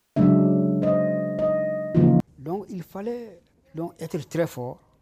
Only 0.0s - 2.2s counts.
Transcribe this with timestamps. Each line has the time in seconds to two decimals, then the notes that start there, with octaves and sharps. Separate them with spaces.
0.16 C#3 F#3 G#3 D4 E5
0.82 C5 D#5
1.39 D#5
1.95 C#3 E3 F3 A#3 D#4 F4